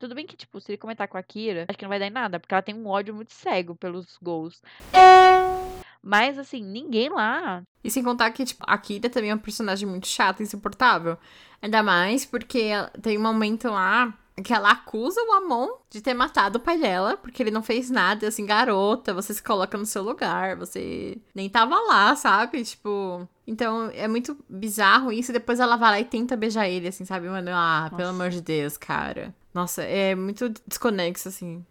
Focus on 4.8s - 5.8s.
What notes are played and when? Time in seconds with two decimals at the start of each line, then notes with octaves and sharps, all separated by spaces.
4.94 F#4